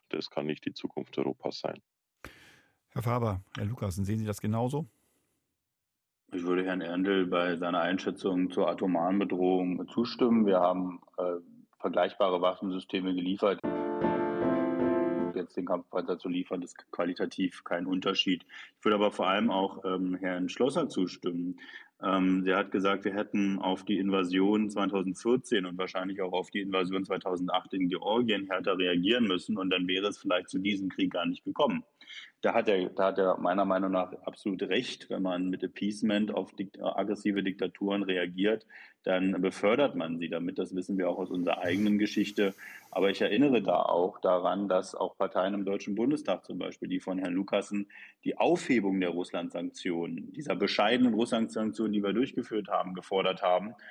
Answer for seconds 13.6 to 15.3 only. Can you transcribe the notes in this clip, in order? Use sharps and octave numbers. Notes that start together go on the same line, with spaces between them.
F3 A3 D4 F4
F3 A3 D4 F4
F3 C4 E4
F3 C4 E4
A3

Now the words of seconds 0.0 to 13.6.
Das kann nicht die Zukunft Europas sein. Herr Faber, Herr Lukasen, sehen Sie das genauso? Ich würde Herrn Erndl bei seiner Einschätzung zur atomaren Bedrohung zustimmen. Wir haben äh, vergleichbare Waffensysteme geliefert.